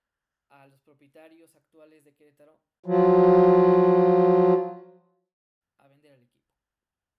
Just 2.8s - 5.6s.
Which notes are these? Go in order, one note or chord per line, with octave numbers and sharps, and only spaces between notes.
F3 F#3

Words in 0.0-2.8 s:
a los propietarios actuales de Querétaro